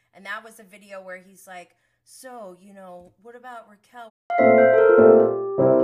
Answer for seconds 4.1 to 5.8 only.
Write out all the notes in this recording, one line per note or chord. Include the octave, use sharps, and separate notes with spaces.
F5
A#2 A3 C4 E5
C5
A4
A#4
F4
A#2 A3 C4 G4
C3 G3 C4 E4 A#4